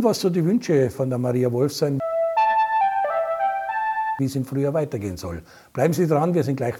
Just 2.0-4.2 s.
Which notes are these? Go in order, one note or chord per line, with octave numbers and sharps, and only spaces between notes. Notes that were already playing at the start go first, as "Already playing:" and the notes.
Already playing: E5
A5
G5
D5
E5
G5
A5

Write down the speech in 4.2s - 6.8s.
wie es im Frühjahr weitergehen soll. Bleiben Sie dran, wir sind gleich